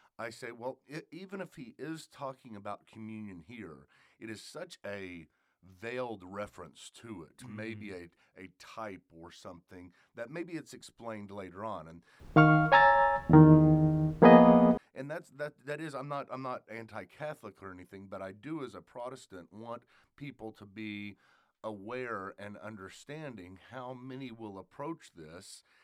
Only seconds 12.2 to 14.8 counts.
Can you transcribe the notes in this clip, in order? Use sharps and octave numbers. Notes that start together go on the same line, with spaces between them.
D#3 F5 C#6 F6
C#5 G#5 A#5 E6 A6
E2 D#3
F3 A#3 B3 G#4 B4 D#5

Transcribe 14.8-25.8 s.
and that's that that is I'm not I'm not anti-Catholic or anything, but I do as a Protestant want people to be aware and understanding how many will approach this